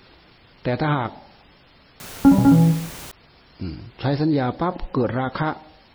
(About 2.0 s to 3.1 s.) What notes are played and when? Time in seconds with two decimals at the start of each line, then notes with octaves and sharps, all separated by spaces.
2.25 C#4
2.31 G3
2.38 B2
2.45 C#4
2.51 E3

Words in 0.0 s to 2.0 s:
แต่ถ้าหาก